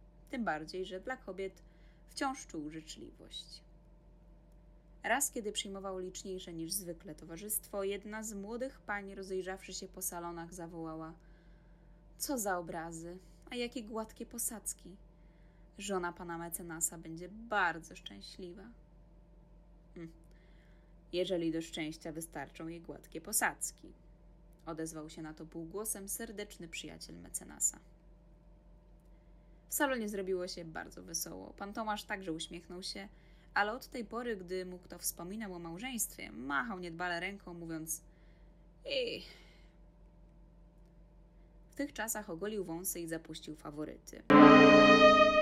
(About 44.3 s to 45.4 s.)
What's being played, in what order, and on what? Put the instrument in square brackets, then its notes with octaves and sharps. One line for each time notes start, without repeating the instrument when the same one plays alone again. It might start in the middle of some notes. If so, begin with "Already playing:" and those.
Already playing: [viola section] D3 G#3 C4
D#5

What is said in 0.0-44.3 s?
Tym bardziej, że dla kobiet wciąż czuł życzliwość. Raz, kiedy przyjmował liczniejsze niż zwykle towarzystwo, jedna z młodych pań, rozejrzawszy się po salonach, zawołała: Co za obrazy, a jakie gładkie posadzki! Żona pana mecenasa będzie bardzo szczęśliwa. Hm. Jeżeli do szczęścia wystarczą jej gładkie posadzki, odezwał się na to półgłosem serdeczny przyjaciel mecenasa. W salonie zrobiło się bardzo wesoło. Pan Tomasz także uśmiechnął się ale od tej pory, gdy mu kto wspominał o małżeństwie, machał niedbale ręką, mówiąc: I. W tych czasach ogolił wąsy i zapuścił faworyty.